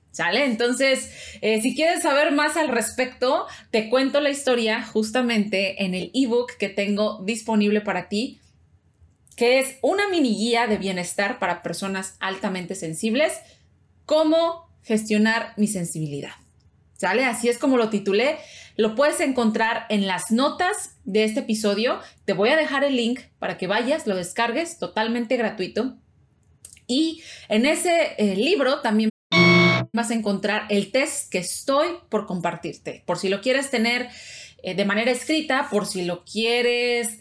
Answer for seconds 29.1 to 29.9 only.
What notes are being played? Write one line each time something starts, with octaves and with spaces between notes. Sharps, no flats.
B1 F3 E4 C#6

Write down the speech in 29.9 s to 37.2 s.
vas a encontrar el test que estoy por compartirte. Por si lo quieres tener eh, de manera escrita, por si lo quieres